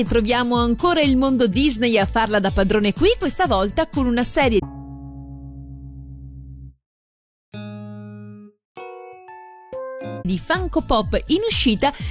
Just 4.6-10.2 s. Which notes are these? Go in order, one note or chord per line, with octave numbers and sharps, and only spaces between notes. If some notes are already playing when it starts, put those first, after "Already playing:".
C2 C#3 C#4
A2 G#3
F#4 A#4 B4
A5
C5
A2 G#3 C#4 F4